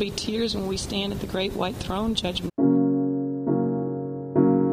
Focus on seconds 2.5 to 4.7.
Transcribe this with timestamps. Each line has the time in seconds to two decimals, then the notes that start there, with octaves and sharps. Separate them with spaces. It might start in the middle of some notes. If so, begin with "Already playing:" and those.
2.58 C#3 F#3 A#3 C#4
3.46 C#3 F#3 A#3 C#4
4.35 C#3 F#3 A#3 C#4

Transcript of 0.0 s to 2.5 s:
be tears when we stand at the great white throne judgment.